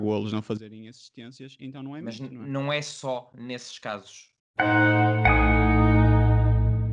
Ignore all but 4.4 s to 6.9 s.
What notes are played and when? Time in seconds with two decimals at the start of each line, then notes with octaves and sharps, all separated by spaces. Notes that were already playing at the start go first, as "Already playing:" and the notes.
4.60 A2 D#4 C5 F#5
5.25 A#1 D#4 F#5 G#5 D#6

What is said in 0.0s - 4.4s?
golos, não fazerem assistências, então não é mesmo. Mas não é? não é só nesses casos.